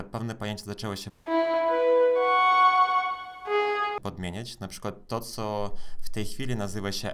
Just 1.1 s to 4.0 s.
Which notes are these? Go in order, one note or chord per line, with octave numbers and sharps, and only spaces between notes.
E4
B4
F#5 C#6
G#4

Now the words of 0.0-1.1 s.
pewne pojęcia zaczęły się